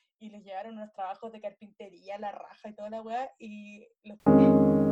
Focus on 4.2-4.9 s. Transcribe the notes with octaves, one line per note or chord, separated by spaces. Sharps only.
F2 D#3 G#3 C#4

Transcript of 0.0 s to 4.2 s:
y les llevaron unos trabajos de carpintería, la raja y toda la weá, y los